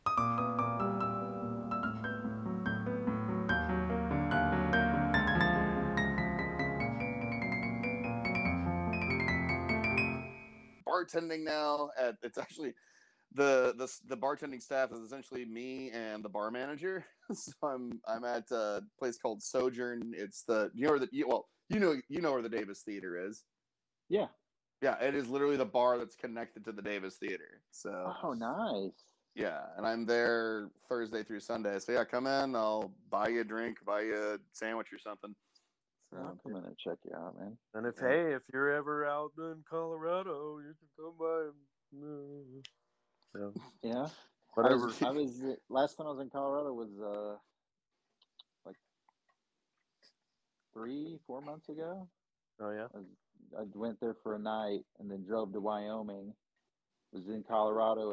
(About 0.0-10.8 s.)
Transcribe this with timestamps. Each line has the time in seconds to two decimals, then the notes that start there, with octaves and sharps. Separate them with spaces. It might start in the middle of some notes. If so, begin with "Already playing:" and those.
0.06 D#6
0.17 A#2 D6
0.38 B3 D#6
0.59 A#2 D6
0.79 G3 E6
1.00 A#2 E6
1.21 B3
1.42 A#2
1.62 G3
1.71 E6
1.83 A2 F6
2.04 B3 G6
2.24 A2
2.45 F#3
2.66 A2 G6
2.86 B3
3.07 A2
3.28 F#3
3.49 D#2 G6
3.69 F#3
3.90 A#3
4.11 D3
4.31 D#2 F#6
4.52 F#3
4.73 A#3 G6
4.94 D3
5.14 C#2 A6
5.27 G#6
5.35 F3
5.41 A6
5.56 G#3
5.76 C#3
5.97 C#2 A#6
6.18 F3 B6
6.39 G#3 B6
6.59 C#3 B6
6.80 A#2 C#7
7.00 B3 D7
7.21 A#2 D7
7.32 C#7
7.42 F#3 C7
7.52 C7
7.63 A#2 C#7
7.83 B3 D7
8.04 A#2 D#7
8.25 F#3 C#7
8.35 D7
8.45 F2 C#7
8.66 F3
8.87 A3
8.93 D#7
9.02 D7
9.07 C3 C#7
9.20 C7
9.28 F2 B6
9.49 F3 C#7
9.69 A3 C#7
9.84 D7
9.90 C3
9.98 D#7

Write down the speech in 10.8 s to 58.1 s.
bartending now. At it's actually the the the bartending staff is essentially me and the bar manager. so I'm I'm at a place called Sojourn. It's the you know where the you, well you know you know where the Davis Theater is. Yeah. Yeah, it is literally the bar that's connected to the Davis Theater. So Oh, nice. yeah, and I'm there Thursday through Sunday. So yeah, come in. I'll buy you a drink, buy you a sandwich or something. I'll So come in and check you out, man. And if Yeah. hey, if you're ever out in Colorado, you can come by. And, uh, so, Yeah. whatever. I was, I was last time I was in Colorado was uh like three, four months ago. oh yeah. I went there for a night and then drove to Wyoming. Was in Colorado